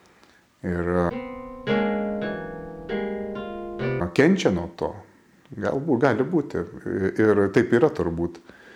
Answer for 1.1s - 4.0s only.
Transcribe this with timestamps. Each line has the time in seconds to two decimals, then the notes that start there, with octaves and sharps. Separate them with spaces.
1.11 B3 C4
1.67 G#3 A#3 C#4 D4
2.22 E3 F#3
2.89 G3 G#3 A#3
3.35 F4
3.79 C3 B3 D5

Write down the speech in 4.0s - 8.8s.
kenčia nuo to. Galbūt gali būti. Ir taip yra turbūt.